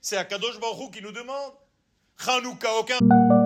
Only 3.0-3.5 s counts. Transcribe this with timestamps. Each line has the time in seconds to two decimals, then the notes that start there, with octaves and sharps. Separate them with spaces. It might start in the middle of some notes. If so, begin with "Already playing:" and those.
Already playing: A#2 G3 A#3
3.11 F#5
3.30 D5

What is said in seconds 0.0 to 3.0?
C'est Akadosh Baruch qui nous demande. Hanouka, aucun